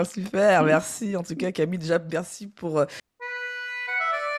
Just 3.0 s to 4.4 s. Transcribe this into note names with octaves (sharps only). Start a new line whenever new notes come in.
B4
F#5
E5
D5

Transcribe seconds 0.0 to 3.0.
Ah, super, merci. En tout cas, Camille, déjà, merci pour, euh,